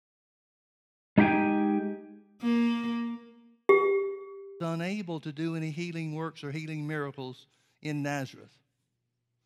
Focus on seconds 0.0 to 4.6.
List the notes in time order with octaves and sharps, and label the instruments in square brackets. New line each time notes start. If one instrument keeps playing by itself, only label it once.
[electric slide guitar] G#3 D#4 G4 E5 G5 G#5
[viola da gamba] A#3
[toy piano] G4